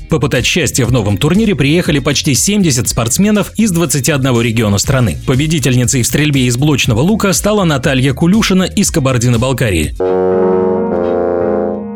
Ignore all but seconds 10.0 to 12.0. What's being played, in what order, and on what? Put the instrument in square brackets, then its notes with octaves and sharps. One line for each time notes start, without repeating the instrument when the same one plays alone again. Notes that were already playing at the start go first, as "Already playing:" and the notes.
Already playing: [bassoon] F#2
[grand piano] F#3
G#3
F#3
F#3
G#3
A#3
[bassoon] F2 [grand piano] A#3
[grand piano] A#3
G#3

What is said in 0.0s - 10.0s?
Попытать счастье в новом турнире приехали почти 70 спортсменов из 21 региона страны. Победительницей в стрельбе из блочного лука стала Наталья Кулюшина из Кабардино-Балкарии.